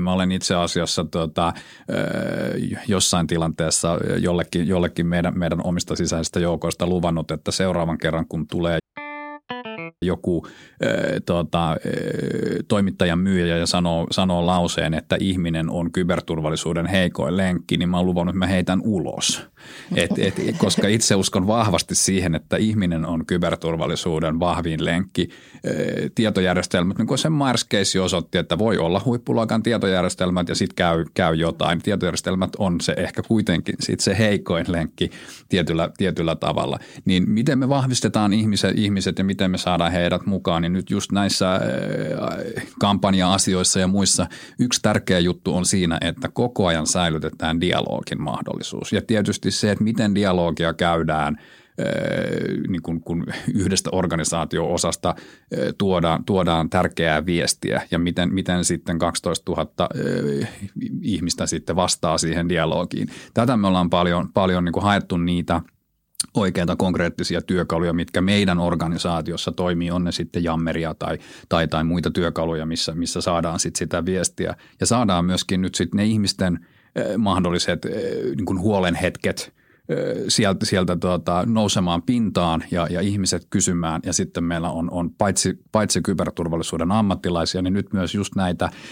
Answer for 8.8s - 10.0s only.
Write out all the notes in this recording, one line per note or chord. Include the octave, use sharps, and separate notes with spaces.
D4
B3
A3
E3